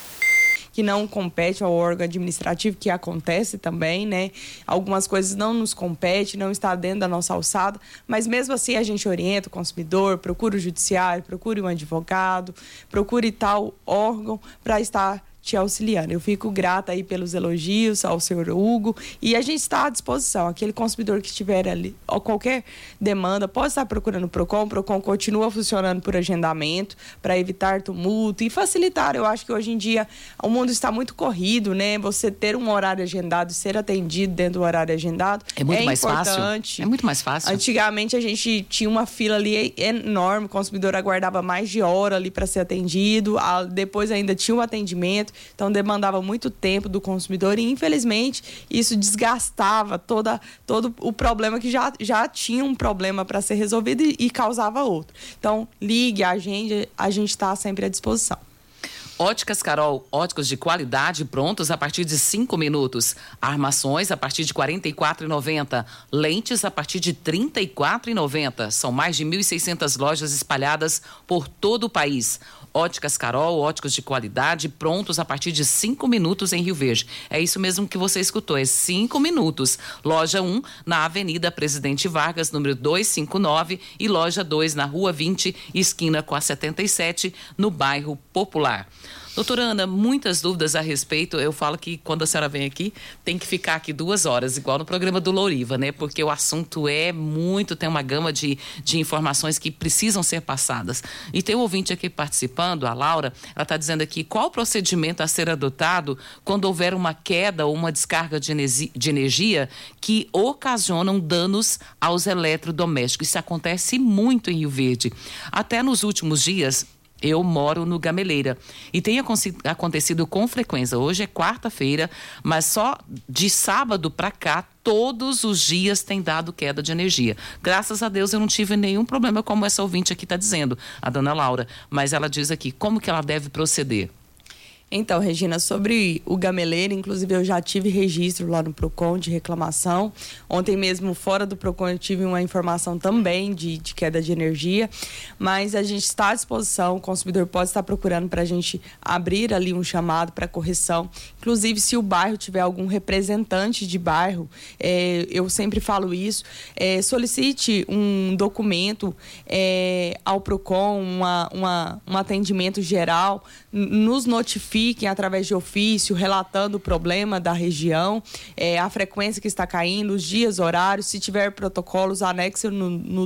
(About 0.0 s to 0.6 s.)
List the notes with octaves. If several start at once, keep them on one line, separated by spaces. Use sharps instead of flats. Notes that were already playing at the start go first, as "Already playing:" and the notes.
C7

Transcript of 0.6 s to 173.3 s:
que não compete ao órgão administrativo, que acontece também, né? Algumas coisas não nos compete, não está dentro da nossa alçada, mas mesmo assim a gente orienta o consumidor, procura o judiciário, procure uma advogado, procure tal órgão para estar te auxiliando. Eu fico grata aí pelos elogios ao senhor Hugo e a gente está à disposição. Aquele consumidor que estiver ali, ou qualquer demanda, pode estar procurando o PROCON. O PROCON continua funcionando por agendamento para evitar tumulto e facilitar. Eu acho que hoje em dia o mundo está muito corrido, né? Você ter um horário agendado e ser atendido dentro do horário agendado é muito é mais importante. fácil. É muito mais fácil. Antigamente a gente tinha uma fila ali enorme, o consumidor aguardava mais de hora ali para ser atendido, depois ainda tinha um atendimento então demandava muito tempo do consumidor e infelizmente isso desgastava toda, todo o problema que já, já tinha um problema para ser resolvido e, e causava outro. Então ligue, agende, a gente está sempre à disposição. Óticas Carol, óticos de qualidade prontos a partir de 5 minutos. Armações a partir de R$ 44,90. Lentes a partir de R$ 34,90. São mais de 1.600 lojas espalhadas por todo o país. Óticas Carol, óticos de qualidade, prontos a partir de cinco minutos em Rio Verde. É isso mesmo que você escutou, é cinco minutos. Loja 1, na Avenida Presidente Vargas, número 259, e loja 2, na Rua 20, esquina com a 77, no bairro Popular. Doutora Ana, muitas dúvidas a respeito. Eu falo que quando a senhora vem aqui, tem que ficar aqui duas horas, igual no programa do Louriva, né? Porque o assunto é muito, tem uma gama de, de informações que precisam ser passadas. E tem um ouvinte aqui participando, a Laura, ela está dizendo aqui qual o procedimento a ser adotado quando houver uma queda ou uma descarga de, de energia que ocasionam danos aos eletrodomésticos. Isso acontece muito em Rio Verde. Até nos últimos dias, eu moro no Gameleira e tem acontecido com frequência. Hoje é quarta-feira, mas só de sábado para cá todos os dias tem dado queda de energia. Graças a Deus eu não tive nenhum problema como essa ouvinte aqui está dizendo, a dona Laura. Mas ela diz aqui como que ela deve proceder. Então, Regina, sobre o gameleiro, inclusive eu já tive registro lá no Procon de reclamação. Ontem mesmo, fora do Procon, eu tive uma informação também de, de queda de energia. Mas a gente está à disposição, o consumidor pode estar procurando para a gente abrir ali um chamado para correção. Inclusive, se o bairro tiver algum representante de bairro, é, eu sempre falo isso, é, solicite um documento é, ao Procon, uma, uma, um atendimento geral, nos notifique fiquem através de ofício relatando o problema da região, é, a frequência que está caindo, os dias, horários, se tiver protocolos, anexe no, no